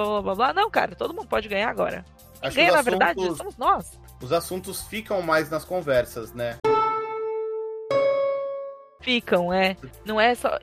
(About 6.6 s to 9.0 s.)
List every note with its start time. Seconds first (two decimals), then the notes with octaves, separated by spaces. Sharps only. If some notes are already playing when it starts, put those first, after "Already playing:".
6.64 A4
7.91 C#5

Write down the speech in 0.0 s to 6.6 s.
blá blá blá. Não, cara, todo mundo pode ganhar agora. Quem Acho ganha, na verdade, somos nós. Os assuntos ficam mais nas conversas, né?